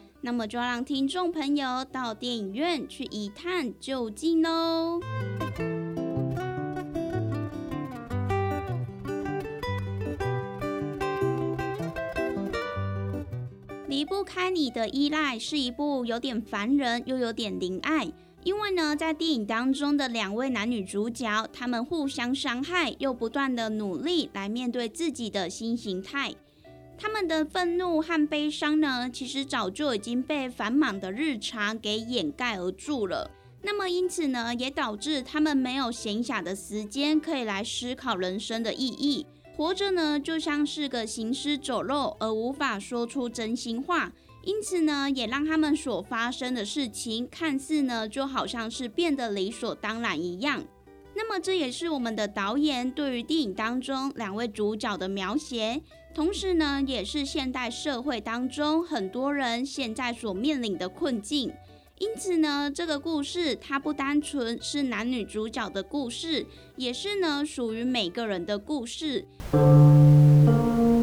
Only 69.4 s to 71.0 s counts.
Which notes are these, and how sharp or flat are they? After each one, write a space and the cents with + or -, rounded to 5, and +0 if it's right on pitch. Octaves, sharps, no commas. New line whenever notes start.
D3 +0 C5 +0
A#3 -5 A#4 +0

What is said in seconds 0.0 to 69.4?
那么就让听众朋友到电影院去一探究竟喽。离不开你的依赖是一部有点烦人又有点灵爱，因为呢，在电影当中的两位男女主角，他们互相伤害，又不断的努力来面对自己的新形态。他们的愤怒和悲伤呢，其实早就已经被繁忙的日常给掩盖而住了。那么因此呢，也导致他们没有闲暇的时间可以来思考人生的意义。活着呢，就像是个行尸走肉，而无法说出真心话。因此呢，也让他们所发生的事情看似呢，就好像是变得理所当然一样。那么，这也是我们的导演对于电影当中两位主角的描写，同时呢，也是现代社会当中很多人现在所面临的困境。因此呢，这个故事它不单纯是男女主角的故事，也是呢属于每个人的故事。